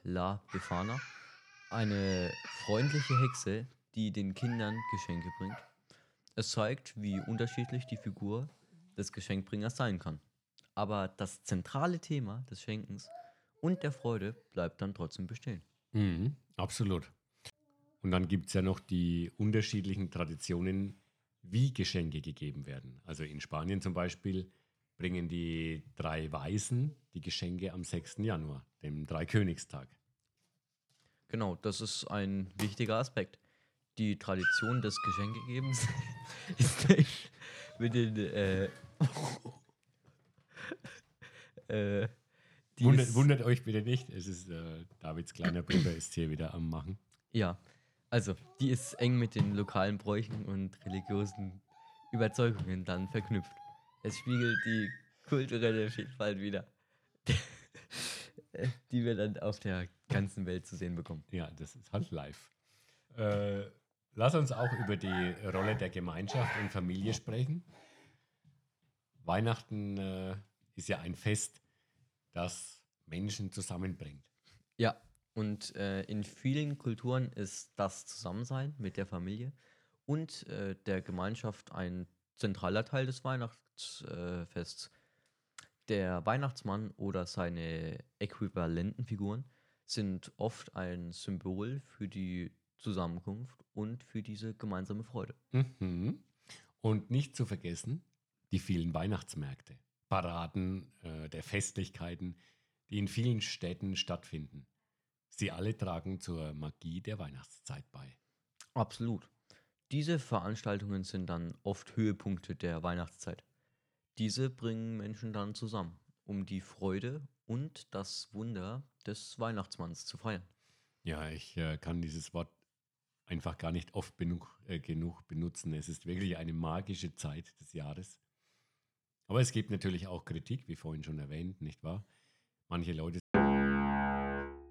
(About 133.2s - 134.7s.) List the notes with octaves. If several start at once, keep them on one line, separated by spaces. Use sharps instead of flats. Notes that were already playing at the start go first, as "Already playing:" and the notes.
C#2